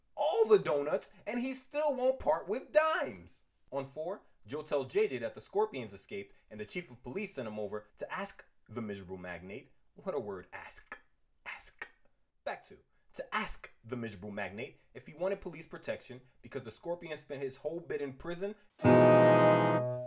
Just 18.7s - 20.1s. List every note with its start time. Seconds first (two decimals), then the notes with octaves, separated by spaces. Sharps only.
18.84 B2 E3 F3 G#3 D#4 D#5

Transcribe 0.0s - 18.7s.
all the donuts and he still won't part with dimes. On 4, Joe tells JJ that the Scorpions escaped and the chief of police sent him over to ask the miserable magnate. What a word, ask. Ask. Back to. To ask the miserable magnate if he wanted police protection because the Scorpion spent his whole bit in prison